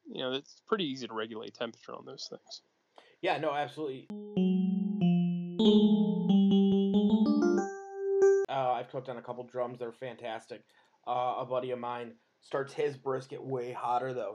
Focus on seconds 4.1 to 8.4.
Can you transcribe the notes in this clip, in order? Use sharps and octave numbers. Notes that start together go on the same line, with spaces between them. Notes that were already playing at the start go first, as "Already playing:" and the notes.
Already playing: G#3
F#3
F3
A3
G#3
G3
G3
G3
G#3
A3
D4
F4
G4
G4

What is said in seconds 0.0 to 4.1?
You know, it's pretty easy to regulate temperature on those things. yeah, no, absolutely.